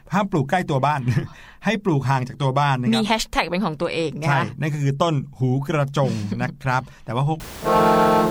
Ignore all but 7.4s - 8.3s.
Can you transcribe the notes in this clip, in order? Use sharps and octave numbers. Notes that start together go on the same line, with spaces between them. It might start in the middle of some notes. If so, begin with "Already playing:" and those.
D#3 F3 A3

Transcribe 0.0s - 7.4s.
ห้ามปลูกใกล้ตัวบ้านให้ปลูกห่างจากตัวบ้านนะคมีรับแฮชแท็กเป็นของตัวเองนะใช่คะนั่นก็คือต้นหูกระจงนะครับ แต่ว่า